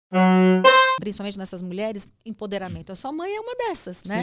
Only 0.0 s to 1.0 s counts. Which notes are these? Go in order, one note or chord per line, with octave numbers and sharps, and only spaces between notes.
F#3
C5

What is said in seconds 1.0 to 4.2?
principalmente nessas mulheres, empoderamento. A sua mãe é uma dessas, né?